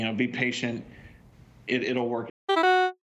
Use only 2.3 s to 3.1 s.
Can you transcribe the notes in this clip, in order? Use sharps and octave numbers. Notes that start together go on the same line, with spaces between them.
G4
E4
F#4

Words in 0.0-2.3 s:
know, be patient. It, it'll work